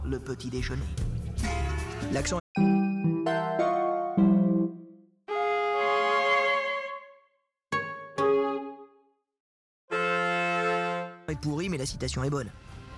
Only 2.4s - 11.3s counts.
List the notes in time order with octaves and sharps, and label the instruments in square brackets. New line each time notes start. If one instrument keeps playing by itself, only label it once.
[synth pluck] E3 G3 G5 D#7
E3
A#4 E5 F#5 A5 C6 G6
F4 D#5 F5 F#5 C#6
F3 G3 E4 C5
[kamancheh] G#4 F5
[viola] C#5 C6
[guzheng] C#5
[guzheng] C#4 [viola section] G#4
[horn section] F3 A4 C5